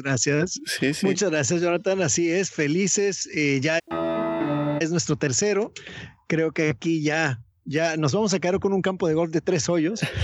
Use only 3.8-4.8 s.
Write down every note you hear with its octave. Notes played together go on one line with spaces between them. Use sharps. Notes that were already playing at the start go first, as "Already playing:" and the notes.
E2 E4
A3
D3 D4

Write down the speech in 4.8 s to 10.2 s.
es nuestro tercero. Creo que aquí ya ya nos vamos a quedar con un campo de golf de tres hoyos.